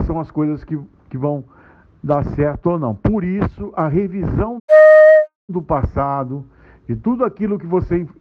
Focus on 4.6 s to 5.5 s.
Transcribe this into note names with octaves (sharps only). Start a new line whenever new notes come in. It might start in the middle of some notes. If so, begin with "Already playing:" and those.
D#5